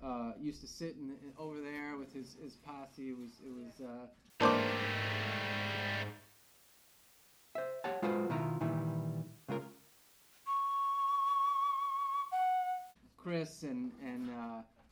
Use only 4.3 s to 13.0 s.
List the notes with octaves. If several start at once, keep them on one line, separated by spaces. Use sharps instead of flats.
G#2 E3 G3 A3 A#3 D4 C5 D6
C5 E5
G4 C#5 F#5 A5
G#3 F4 F#4 A4 B4 C5
B2 D#3 E4 F4 A#5
A#2 D#3 E3 G3 E4
C#3 G#3 F4 A#4
C#6
F#5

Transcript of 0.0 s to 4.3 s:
Uh, used to sit in, in, over there with his, his posse. It was it was uh,